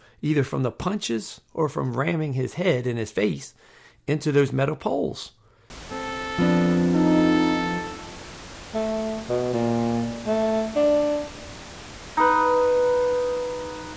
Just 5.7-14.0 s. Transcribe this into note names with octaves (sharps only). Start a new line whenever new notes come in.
C4 A4
F2 F3 B3 D4
D#4 A4
A3
B2
A#2
A3
D4
D#4 B4